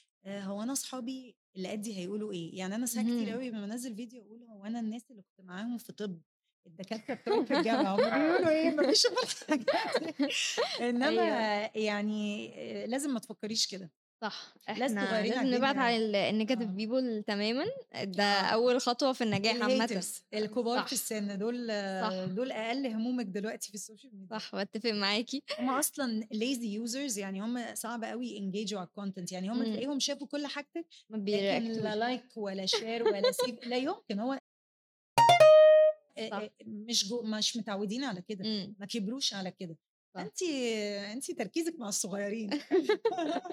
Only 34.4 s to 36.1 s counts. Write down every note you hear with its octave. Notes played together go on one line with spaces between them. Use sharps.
A#5
F5
D#5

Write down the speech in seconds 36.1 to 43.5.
آه، صح. آه، مش جو مش متعودين على كده. ما كبروش على كده. انت انت تركيزك مع الصغيرين